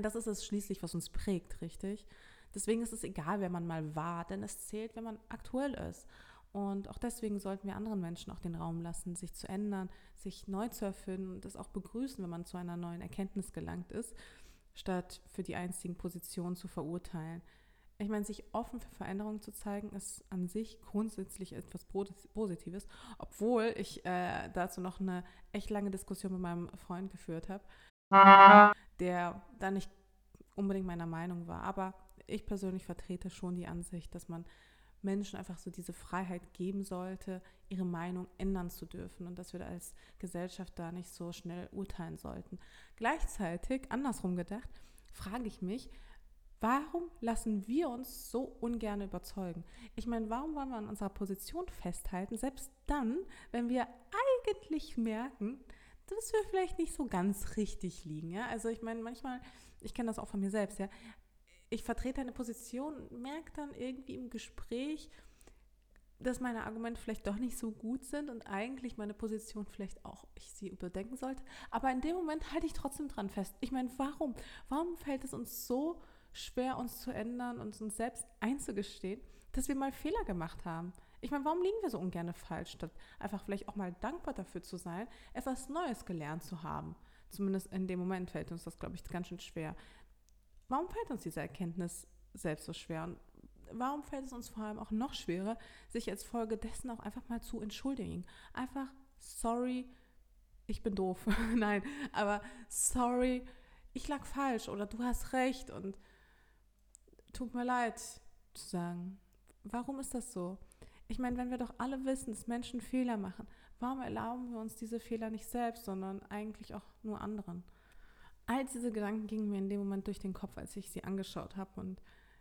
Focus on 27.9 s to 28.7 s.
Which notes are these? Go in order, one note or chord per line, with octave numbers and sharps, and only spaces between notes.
G3
G3
G3
G#3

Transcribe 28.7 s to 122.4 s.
der da nicht unbedingt meiner Meinung war. Aber ich persönlich vertrete schon die Ansicht, dass man Menschen einfach so diese Freiheit geben sollte, ihre Meinung ändern zu dürfen und dass wir als Gesellschaft da nicht so schnell urteilen sollten. Gleichzeitig, andersrum gedacht, frage ich mich, Warum lassen wir uns so ungern überzeugen? Ich meine, warum wollen wir an unserer Position festhalten, selbst dann, wenn wir eigentlich merken, dass wir vielleicht nicht so ganz richtig liegen. Ja? Also ich meine, manchmal, ich kenne das auch von mir selbst, ja, ich vertrete eine Position, merke dann irgendwie im Gespräch, dass meine Argumente vielleicht doch nicht so gut sind und eigentlich meine Position vielleicht auch ich sie überdenken sollte. Aber in dem Moment halte ich trotzdem dran fest. Ich meine, warum? Warum fällt es uns so schwer, uns zu ändern und uns selbst einzugestehen, dass wir mal Fehler gemacht haben? Ich meine, warum liegen wir so ungern falsch, statt einfach vielleicht auch mal dankbar dafür zu sein, etwas Neues gelernt zu haben? Zumindest in dem Moment fällt uns das, glaube ich, ganz schön schwer. Warum fällt uns diese Erkenntnis selbst so schwer? Und warum fällt es uns vor allem auch noch schwerer, sich als Folge dessen auch einfach mal zu entschuldigen? Einfach, sorry, ich bin doof. Nein, aber sorry, ich lag falsch oder du hast recht und tut mir leid zu sagen. Warum ist das so? Ich meine, wenn wir doch alle wissen, dass Menschen Fehler machen, warum erlauben wir uns diese Fehler nicht selbst, sondern eigentlich auch nur anderen? All diese Gedanken gingen mir in dem Moment durch den Kopf, als ich sie angeschaut habe und